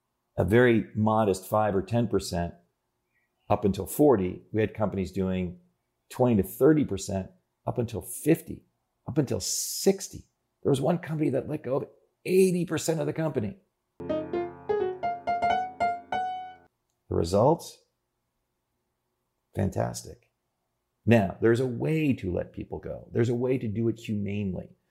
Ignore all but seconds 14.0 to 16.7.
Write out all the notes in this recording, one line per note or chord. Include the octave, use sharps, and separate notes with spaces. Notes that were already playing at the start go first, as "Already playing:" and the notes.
Already playing: F2 C#3 F3
D#4
F4
G#4
F#4
F5
F5
F5
F#5
F5
F#5